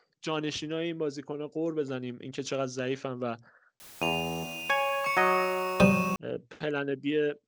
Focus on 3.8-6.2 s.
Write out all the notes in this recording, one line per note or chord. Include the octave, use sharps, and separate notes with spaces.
E2 D#7 F7
C#5 G#5
C#6 C#7
F#3 D#5
F3 G3 D#6 D#7 E7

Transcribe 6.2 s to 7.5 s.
پلن بی